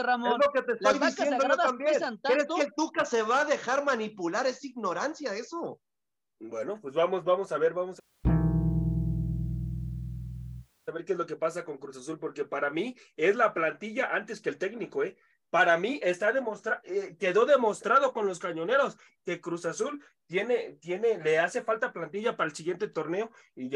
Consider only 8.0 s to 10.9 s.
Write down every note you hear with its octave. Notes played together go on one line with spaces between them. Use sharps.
B1 D#3 E3